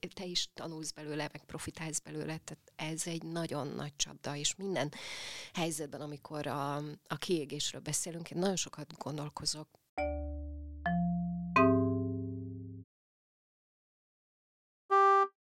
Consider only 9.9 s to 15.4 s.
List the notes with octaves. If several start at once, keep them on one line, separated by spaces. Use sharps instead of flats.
D2 D5
F3
G#2 C4 G4 E5 C6 D#6
G4